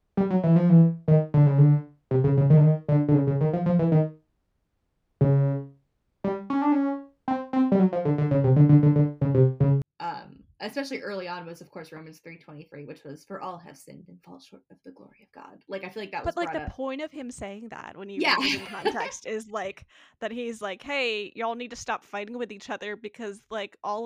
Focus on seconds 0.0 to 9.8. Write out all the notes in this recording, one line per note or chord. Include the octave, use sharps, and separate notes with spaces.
G3
F#3
E3
F3
E3
D#3
D3
C#3
D3
C3
C#3
C#3
D#3
D3
D#3
D3
D3
C#3
C#3
D#3
F3
F3
E3
D#3
C#3
G3
C#4
D4
C#4
C4
C4
G3
F#3
F3
D3
D3
C#3
C3
D3
D3
D3
D3
C#3
C3
C#3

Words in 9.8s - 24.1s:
um especially early on was of course Romans 3:23 which was for all have sinned and fall short of the glory of God. Like I feel like that was But like the up. point of him saying that when you yeah. read it in context is like that he's like, "Hey, y'all need to stop fighting with each other because like all